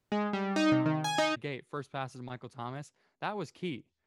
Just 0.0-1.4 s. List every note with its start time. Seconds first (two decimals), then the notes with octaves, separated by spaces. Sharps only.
0.12 G#3
0.33 G3
0.56 D#4
0.72 C3
0.86 D#3
1.04 G#5
1.18 D#4